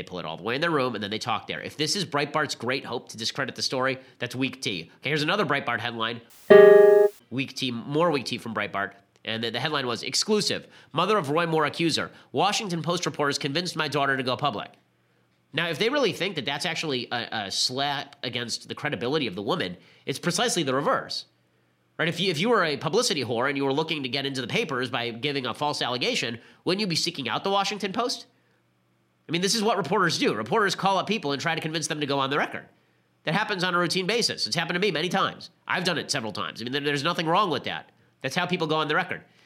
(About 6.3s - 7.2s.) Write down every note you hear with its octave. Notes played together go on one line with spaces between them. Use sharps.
G4 G#4 D#5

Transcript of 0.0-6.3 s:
pull it all the way in their room and then they talk there. If this is Breitbart's great hope to discredit the story, that's weak tea. Okay, here's another Breitbart headline: